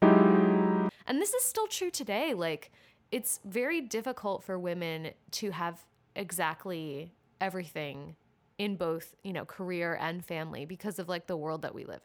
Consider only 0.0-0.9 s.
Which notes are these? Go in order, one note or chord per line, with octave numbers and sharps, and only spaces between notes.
F#3 G#3 D#4 E4 G4